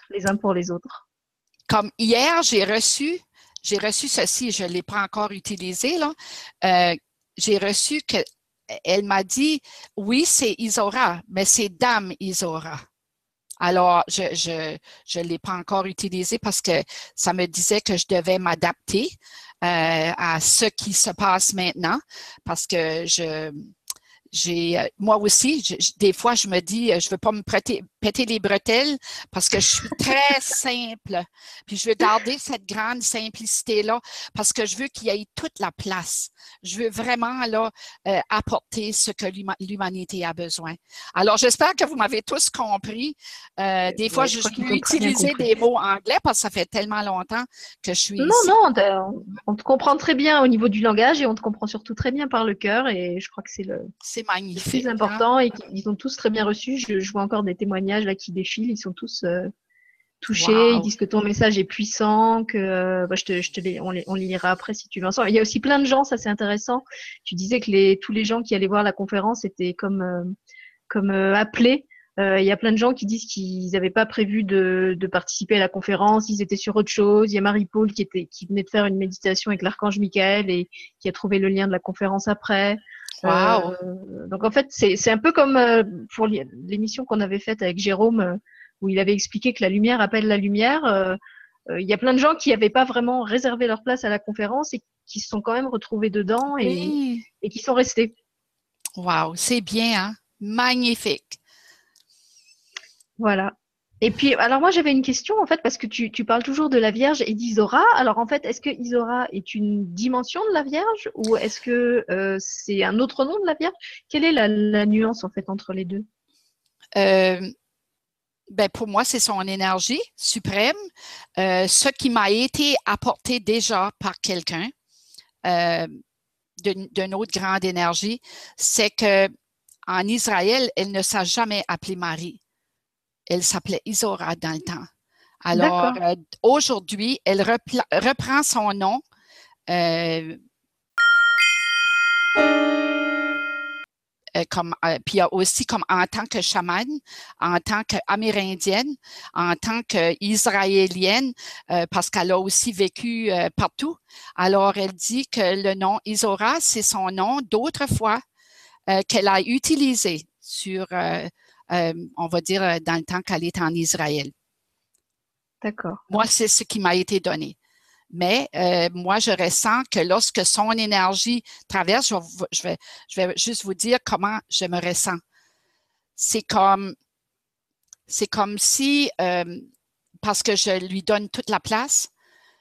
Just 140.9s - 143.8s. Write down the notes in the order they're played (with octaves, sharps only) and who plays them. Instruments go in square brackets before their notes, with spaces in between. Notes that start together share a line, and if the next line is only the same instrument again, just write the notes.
[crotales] F6 A#6
C7 D#7 G7
[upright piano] D4 D#4 G#4